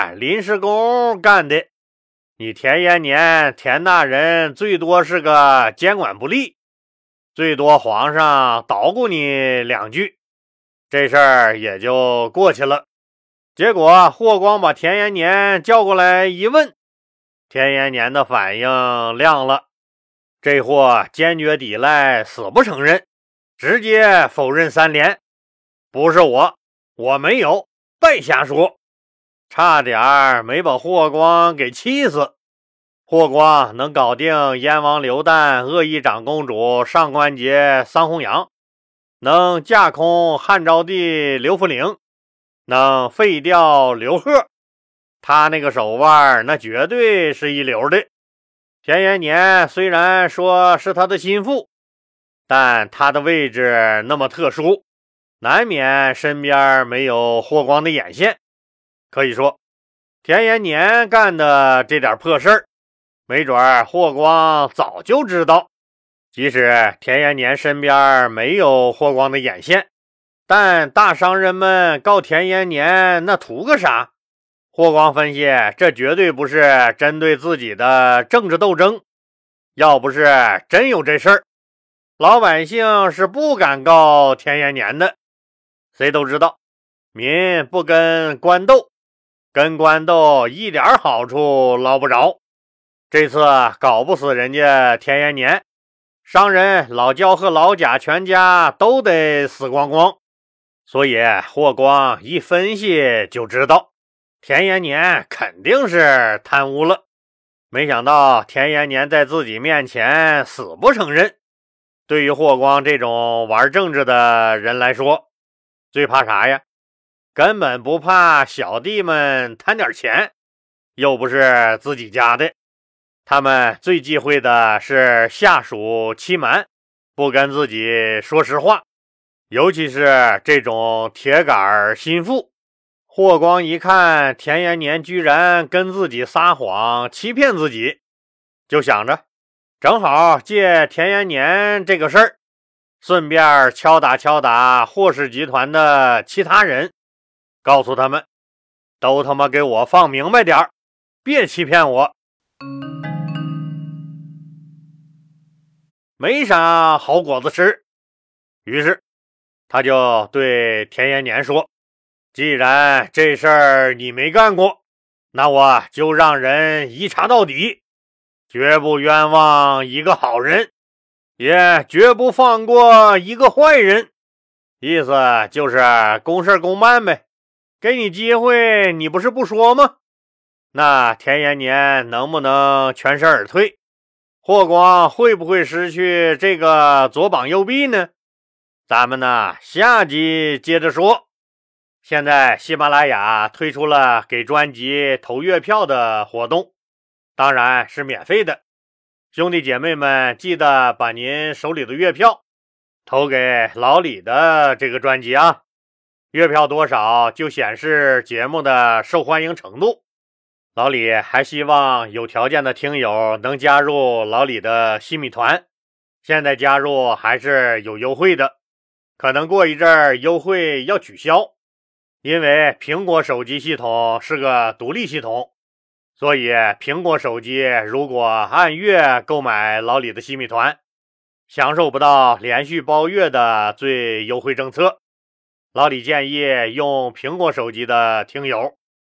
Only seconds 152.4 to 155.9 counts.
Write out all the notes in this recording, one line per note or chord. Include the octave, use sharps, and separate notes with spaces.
C#3 C#4
D#3 D#4
C3 D#3 F3 G#3 D#4
C#4
D#3 D#4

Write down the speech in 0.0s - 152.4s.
临时工干的。你田延年田大人最多是个监管不力，最多皇上捣鼓你两句，这事儿也就过去了。结果霍光把田延年叫过来一问，田延年的反应亮了，这货坚决抵赖，死不承认。直接否认三连，不是我，我没有，别瞎说，差点没把霍光给气死。霍光能搞定燕王刘旦、恶意长公主上官桀、桑弘羊，能架空汉昭帝刘弗陵，能废掉刘贺，他那个手腕那绝对是一流的。田延年虽然说是他的心腹。但他的位置那么特殊，难免身边没有霍光的眼线。可以说，田延年干的这点破事儿，没准霍光早就知道。即使田延年身边没有霍光的眼线，但大商人们告田延年，那图个啥？霍光分析，这绝对不是针对自己的政治斗争。要不是真有这事儿，老百姓是不敢告田延年的。谁都知道，民不跟官斗，跟官斗一点好处捞不着。这次搞不死人家田延年。商人老焦和老贾全家都得死光光，所以霍光一分析就知道田延年肯定是贪污了。没想到田延年在自己面前死不承认。对于霍光这种玩政治的人来说，最怕啥呀？根本不怕小弟们贪点钱，又不是自己家的。他们最忌讳的是下属欺瞒，不跟自己说实话，尤其是这种铁杆心腹。霍光一看田延年居然跟自己撒谎欺骗自己，就想着正好借田延年这个事儿，顺便敲打敲打霍氏集团的其他人，告诉他们都他妈给我放明白点儿别欺骗我。